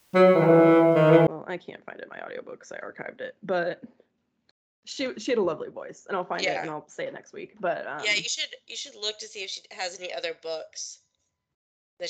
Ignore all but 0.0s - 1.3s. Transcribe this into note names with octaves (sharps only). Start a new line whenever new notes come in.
F#3
E3
D#3
E3
D#3
E3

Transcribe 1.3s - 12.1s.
Well, I can't find it in my audiobook because I archived it, but she she had a lovely voice, and I'll find it and I'll say it next week. But um, yeah, you should you should look to see if she has any other books that